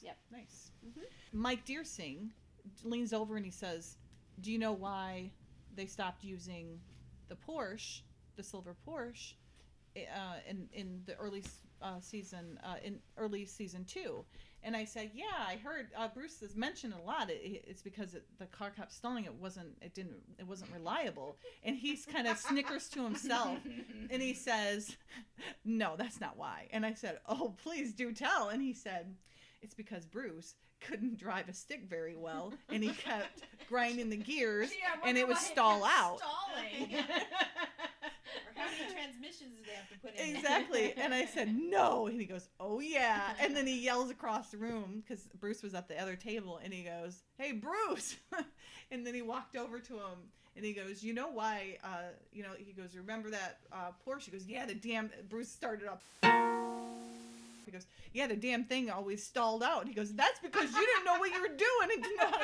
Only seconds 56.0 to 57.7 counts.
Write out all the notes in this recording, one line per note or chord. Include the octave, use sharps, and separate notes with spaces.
A#3 F4 F#4 A#4 A5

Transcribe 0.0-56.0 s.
Yep. nice." Mm-hmm. Mike Deersing leans over and he says, "Do you know why they stopped using the Porsche, the silver Porsche, uh, in in the early uh, season uh, in early season two, and I said, yeah, I heard uh, Bruce has mentioned a lot. It, it's because it, the car kept stalling. It wasn't it didn't it wasn't reliable, and he's kind of snickers to himself, and he says, no, that's not why. And I said, oh, please do tell. And he said. It's because Bruce couldn't drive a stick very well, and he kept grinding the gears, I and it would stall out. How many transmissions do they have to put in? Exactly. And I said, no. And he goes, oh, yeah. And then he yells across the room because Bruce was at the other table and he goes, hey, Bruce. and then he walked over to him and he goes, you know why, uh, you know, he goes, remember that uh, Porsche? He goes, yeah, the damn, Bruce started up.